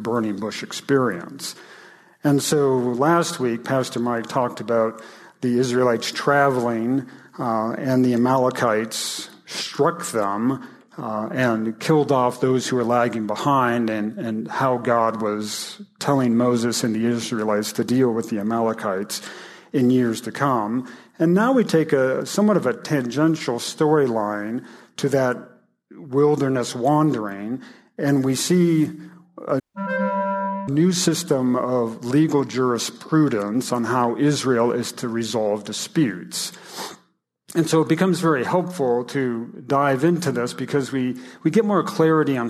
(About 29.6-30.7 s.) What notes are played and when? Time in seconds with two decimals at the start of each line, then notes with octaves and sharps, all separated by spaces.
29.76 G3
29.87 C5
29.98 G3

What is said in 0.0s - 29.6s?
burning bush experience. And so last week, Pastor Mike talked about the Israelites traveling uh, and the Amalekites struck them uh, and killed off those who were lagging behind, and, and how God was telling Moses and the Israelites to deal with the Amalekites in years to come. And now we take a somewhat of a tangential storyline to that wilderness wandering, and we see a